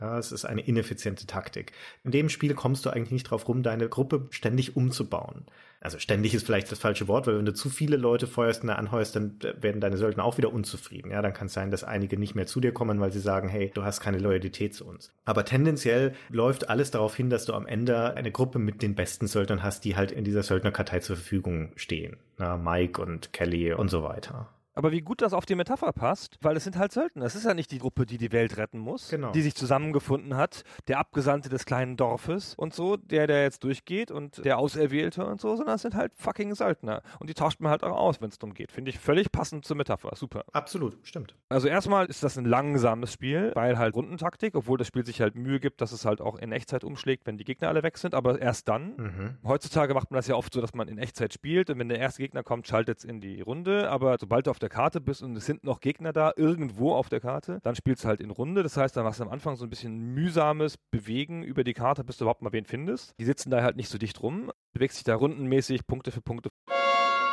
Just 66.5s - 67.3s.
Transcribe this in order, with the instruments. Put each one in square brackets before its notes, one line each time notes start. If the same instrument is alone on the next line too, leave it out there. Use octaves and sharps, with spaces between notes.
[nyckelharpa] C#5 F5